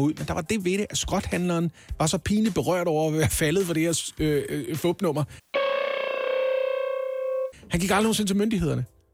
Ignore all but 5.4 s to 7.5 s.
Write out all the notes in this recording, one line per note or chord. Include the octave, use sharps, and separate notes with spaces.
C5 C#5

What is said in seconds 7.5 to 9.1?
Han gik aldrig nogensinde til myndighederne.